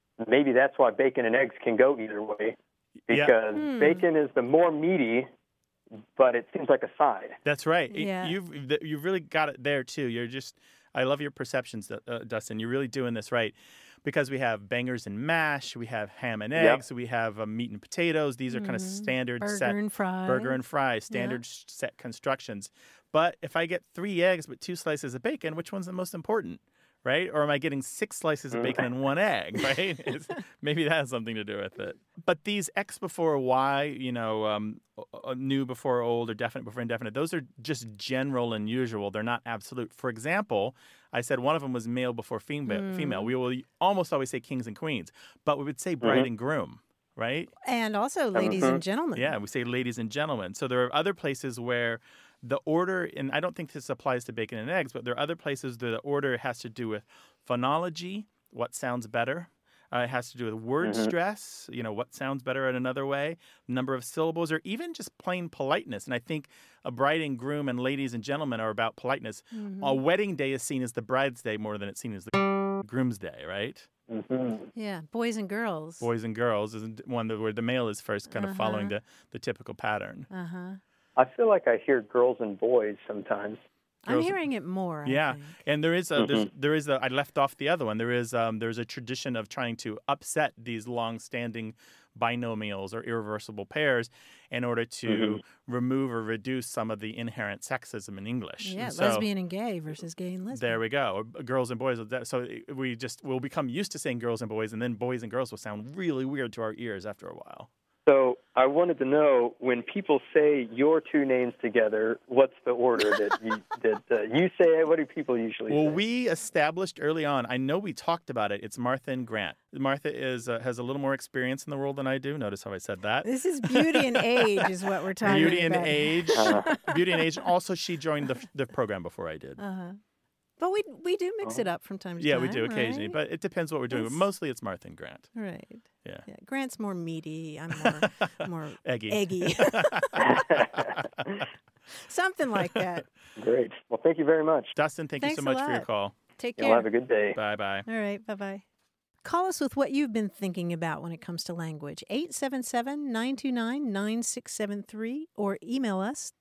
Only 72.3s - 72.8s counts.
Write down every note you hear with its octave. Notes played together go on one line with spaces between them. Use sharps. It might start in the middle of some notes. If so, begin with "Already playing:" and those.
G3